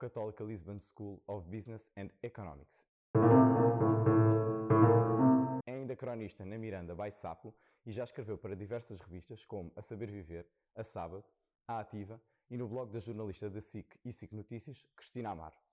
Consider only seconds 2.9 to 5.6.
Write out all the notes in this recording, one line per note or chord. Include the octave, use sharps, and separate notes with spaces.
A2
A#2
C3
A#2
A2
A2
A2
A#2
C3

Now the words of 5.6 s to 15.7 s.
É ainda cronista na Miranda by Sapo e já escreveu para diversas revistas como A Saber Viver, A Sábado, A Ativa e no blog da jornalista da SIC e SIC Notícias, Cristina Amaro.